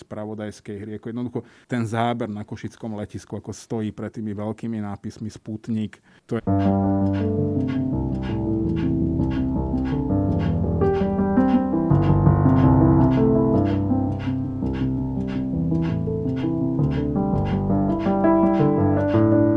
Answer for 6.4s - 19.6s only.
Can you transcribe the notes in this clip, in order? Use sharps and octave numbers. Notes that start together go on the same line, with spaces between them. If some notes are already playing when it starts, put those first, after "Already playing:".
G2
G3
D4
G2
A3
D3
C3
C3
C2
G3
A2
A2
E1
C3
E1
C2
C3
C2
C4
D3
G2
E1
E1
E1
G4
G3
G3
C4
C4
E3
G1
G1
G1
C3
C2
E3
C3
A3
E4
G2
G2
C4
C3
C3
C3
C2
C3
C3
G3
C3
E2
E3
A2
A4
C3
E3
C3
D2
D3
G3
G1
G3
G2
E4
G3
E4
G3
D3
G2
D4
A2
D4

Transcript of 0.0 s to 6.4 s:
spravodajskej hry. Ako jednoducho ten záber na Košickom letisku, ako stojí pred tými veľkými nápismi Sputnik, to